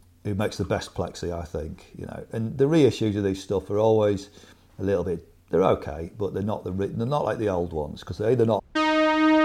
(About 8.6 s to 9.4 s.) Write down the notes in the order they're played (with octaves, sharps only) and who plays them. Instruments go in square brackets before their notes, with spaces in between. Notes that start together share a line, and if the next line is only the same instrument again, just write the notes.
[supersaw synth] D#4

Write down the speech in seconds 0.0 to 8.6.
who makes the best plexi, I think. You know, and the reissues of these stuff are always a little bit. They're okay, but they're not the they're not like the old ones because they're not